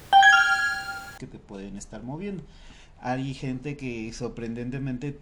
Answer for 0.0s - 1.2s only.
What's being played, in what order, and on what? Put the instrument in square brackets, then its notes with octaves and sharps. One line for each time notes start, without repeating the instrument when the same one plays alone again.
[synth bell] G5
G#6
F6